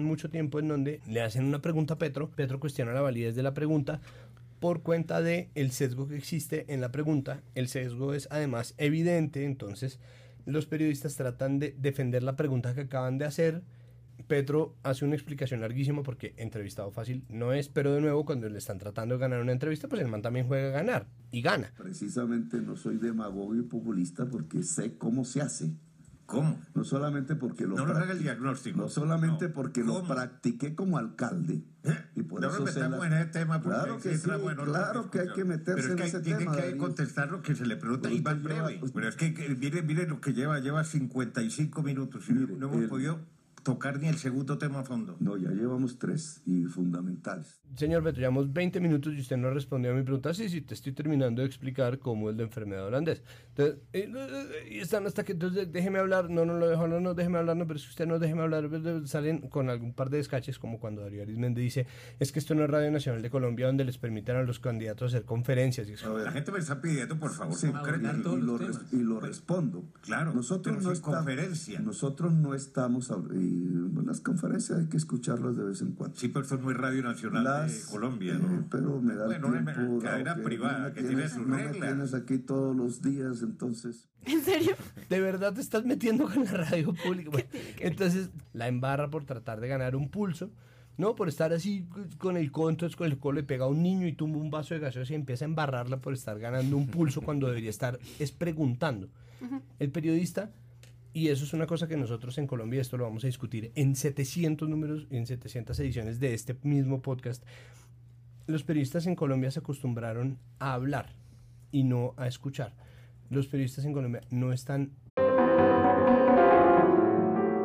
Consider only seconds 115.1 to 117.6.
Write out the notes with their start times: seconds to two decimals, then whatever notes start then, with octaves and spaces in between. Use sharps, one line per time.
115.17 G2 C4
115.28 C4
115.38 E3 B3
115.48 C4
115.58 G2 B3
115.71 C4
115.78 G2
115.84 B3 C#4
115.97 G2 C4
116.07 B3
116.18 G#3 C4
116.27 B3 C#4
116.37 E3 F4 G4
116.50 F#4 G#4
116.57 G2
116.64 F4 G4
116.77 F#3 E4 F#4
116.97 A2
117.17 F#3
117.36 A3 G4
117.46 F#4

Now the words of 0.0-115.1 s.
mucho tiempo en donde le hacen una pregunta a Petro, Petro cuestiona la validez de la pregunta, por cuenta de el sesgo que existe en la pregunta. El sesgo es además evidente, entonces los periodistas tratan de defender la pregunta que acaban de hacer Petro hace una explicación larguísima porque entrevistado fácil no es, pero de nuevo cuando le están tratando de ganar una entrevista, pues el man también juega a ganar y gana. Precisamente no soy demagogo y populista porque sé cómo se hace. ¿Cómo? No solamente porque lo No nos haga el diagnóstico. No solamente No. porque lo practiqué como alcalde. Y por No eso nos metamos la- en ese tema porque Claro que sí, en claro que hay que meterse Pero es en que ese tiene tema. que David. contestar lo que se le pregunta y lleva- breve. Pero es que, que mire, mire lo que lleva, lleva 55 minutos y Mire, no hemos el- podido tocar ni el segundo tema a fondo. No, ya llevamos tres y fundamentales. Señor Petro, llevamos 20 minutos y usted no respondió a mi pregunta. Sí, sí, te estoy terminando de explicar cómo es la enfermedad holandesa. Entonces, eh, eh, y están hasta que, entonces déjeme hablar, no, no lo dejo hablar, no, déjeme hablar, no, pero si usted no déjeme hablar, pues, salen con algún par de descaches, como cuando Darío Arismendi dice, es que esto no es Radio Nacional de Colombia donde les permitan a los candidatos hacer conferencias. Y es- A ver, La gente me está pidiendo, por favor, Sí, concretar y, todos y los lo, temas. res- y lo respondo. Claro, nosotros no sin estamos. conferencia. Nosotros no estamos. y las conferencias hay que escucharlas de vez en cuando. Sí, pero esto no es Radio Nacional Las- de Colombia, eh, ¿no? pero me da Bueno, una tiempo. cadena privada no me que tiene tienes- sus no me reglas. tienes aquí todos los días, entonces. ¿En serio? ¿De verdad te estás metiendo con la radio pública? Bueno, entonces la embarra por tratar de ganar un pulso. No, por estar así con el conto, es con el cual le pega a un niño y tumba un vaso de gaseosa y empieza a embarrarla por estar ganando un pulso cuando debería estar es preguntando. El periodista, y eso es una cosa que nosotros en Colombia, esto lo vamos a discutir en 700 números, en 700 ediciones de este mismo podcast, los periodistas en Colombia se acostumbraron a hablar y no a escuchar. Los periodistas en Colombia no están